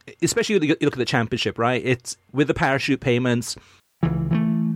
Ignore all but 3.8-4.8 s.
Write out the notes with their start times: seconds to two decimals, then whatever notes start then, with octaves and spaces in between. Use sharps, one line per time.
4.03 C#2 E3
4.31 E3 F3 A3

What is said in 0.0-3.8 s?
especially you look at the championship, right? It's with the parachute payments